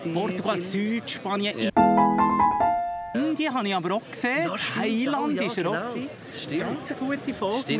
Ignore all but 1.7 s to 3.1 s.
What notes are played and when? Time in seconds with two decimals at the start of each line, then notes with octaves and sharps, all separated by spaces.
1.77 E3 G#3 B3 F5 A5
1.97 G#5 B5
2.18 A5 C6
2.29 C6
2.39 G#5 B5
2.51 G#5
2.60 F5 A5